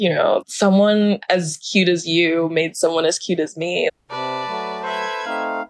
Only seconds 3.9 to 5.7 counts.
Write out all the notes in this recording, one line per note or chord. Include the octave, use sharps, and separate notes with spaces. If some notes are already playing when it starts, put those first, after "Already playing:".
C3 B4 D5 A5
F#3 A3
A4 B4 C5 E5 G#6
A3 C4 D#4 F5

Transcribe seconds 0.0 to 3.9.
You know, someone as cute as you made someone as cute as me.